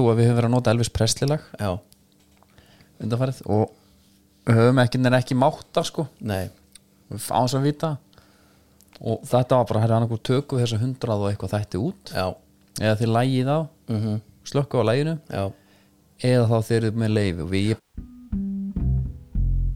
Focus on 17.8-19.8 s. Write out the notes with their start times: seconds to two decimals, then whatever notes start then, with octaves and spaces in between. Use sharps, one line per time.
17.98 B3
18.32 G3
18.76 C2 F3
19.05 E2
19.35 F1